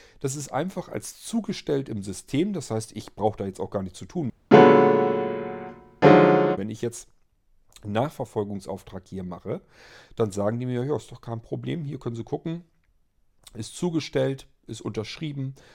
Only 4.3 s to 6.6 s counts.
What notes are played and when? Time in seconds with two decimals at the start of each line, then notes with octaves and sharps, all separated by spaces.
4.51 A#2 D3 F#3 G#3 A3 B3
6.02 D3 F3 F#3 G#3 D#4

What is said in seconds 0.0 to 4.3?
Das ist einfach als zugestellt im System. Das heißt, ich brauche da jetzt auch gar nichts zu tun.